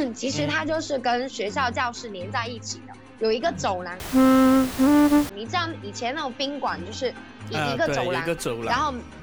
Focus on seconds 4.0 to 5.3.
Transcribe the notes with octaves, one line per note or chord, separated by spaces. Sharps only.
C4
C4
D4
D4